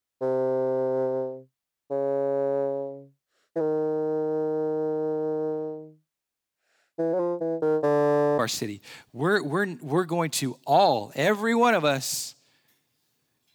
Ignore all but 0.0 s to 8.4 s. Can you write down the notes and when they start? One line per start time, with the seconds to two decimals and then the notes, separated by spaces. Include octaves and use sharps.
0.21 C3
1.90 C#3
3.56 E3
3.60 D#3
6.99 E3
7.14 F#3
7.19 F3
7.41 E3
7.62 D#3
7.83 D3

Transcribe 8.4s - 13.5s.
our city, we're, we're, we're going to all, every one of us,